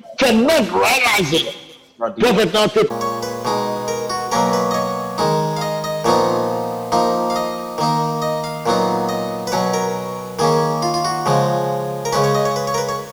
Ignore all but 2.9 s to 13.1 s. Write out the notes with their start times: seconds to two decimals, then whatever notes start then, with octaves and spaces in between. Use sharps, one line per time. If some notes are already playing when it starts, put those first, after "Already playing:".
Already playing: A#2 G#3 C#4
3.01 C#5
3.23 B4
3.45 B2 G#3 D#4
3.88 A#4
4.10 F#4
4.32 B2 F#3 A#3 C#4 A#4
4.53 B4
4.71 D#5
4.74 C#5
5.18 D#3 G#3 D#4
5.57 F5
5.61 D#5
5.84 D#5
6.05 A#2 F3 B3 D#4 C#5
6.92 F3 A#3 D#4
7.30 F5
7.36 D#5
7.78 D#3 A#3 D#4
8.22 D#5
8.44 F5
8.66 A#2 F#3 B3 D#4
9.09 D#5
9.47 B4
9.52 B2 F#3 C#4 C#5
9.74 A#4
10.39 D#3 A#3 C#4 G#4
10.82 F4
10.94 F4
11.05 F#4
11.26 C#3 F3 G#3
12.05 A#4
12.13 C#3 G#3 C#4 B4
12.24 C#5
12.35 D#5
12.45 C#5
12.56 B4
12.67 C#5
12.74 A#4
12.78 B4
12.89 C#5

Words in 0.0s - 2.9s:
from not realizing Prophet, now take